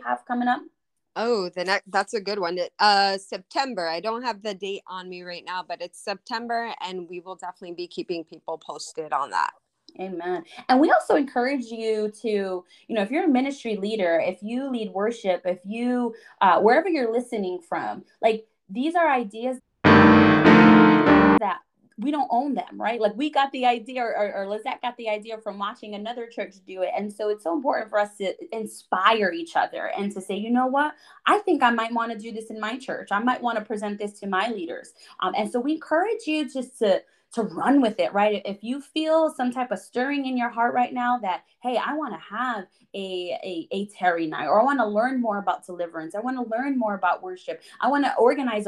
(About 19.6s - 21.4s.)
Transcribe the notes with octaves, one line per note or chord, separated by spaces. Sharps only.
G1 G2 D#3 A3
D3 F3 A3 D#4 A#4
D#2 D#3 G3 D4 A4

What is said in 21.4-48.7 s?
that we don't own them, right? Like we got the idea, or, or, Lizette got the idea from watching another church do it. And so it's so important for us to inspire each other and to say, you know what? I think I might want to do this in my church. I might want to present this to my leaders. Um, and so we encourage you just to to run with it, right? If you feel some type of stirring in your heart right now that, hey, I want to have a, a, a tarry night, or I want to learn more about deliverance, I want to learn more about worship, I want to organize